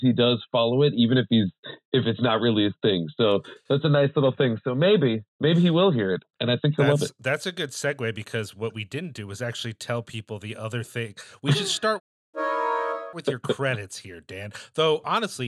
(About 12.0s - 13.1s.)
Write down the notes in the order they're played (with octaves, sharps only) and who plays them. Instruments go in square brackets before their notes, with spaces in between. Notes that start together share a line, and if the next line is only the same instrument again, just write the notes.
[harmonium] D#4 E4 A#4 C#5 D#5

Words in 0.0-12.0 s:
he does follow it, even if he's if it's not really his thing. So that's a nice little thing. So maybe maybe he will hear it, and I think he'll love That's it. that's a good segue because what we didn't do was actually tell people the other thing. We should start